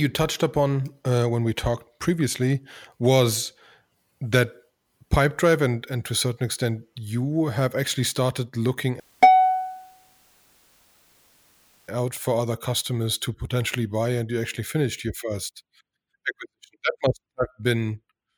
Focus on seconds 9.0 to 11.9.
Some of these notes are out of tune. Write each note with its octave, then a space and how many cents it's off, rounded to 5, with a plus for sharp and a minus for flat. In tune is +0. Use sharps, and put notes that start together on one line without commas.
F#5 +15